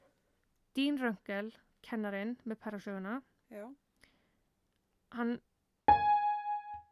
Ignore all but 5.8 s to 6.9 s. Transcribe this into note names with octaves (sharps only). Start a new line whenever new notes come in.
G#5